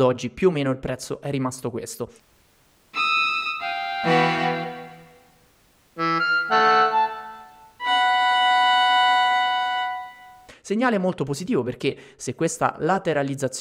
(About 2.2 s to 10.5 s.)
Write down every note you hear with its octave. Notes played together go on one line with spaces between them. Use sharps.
D#6 E6
F5 G5
E3 B3 F#4
E3
F6
A3 F#5 E6
A5
F#5 B5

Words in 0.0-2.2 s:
oggi più o meno il prezzo è rimasto questo.